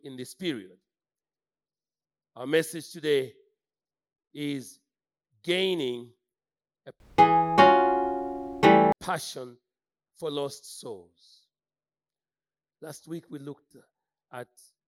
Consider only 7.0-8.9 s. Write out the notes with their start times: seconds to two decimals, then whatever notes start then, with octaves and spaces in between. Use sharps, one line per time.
7.18 E3 G#4
7.58 C#4 F4 F#4
8.63 E3 G3 A3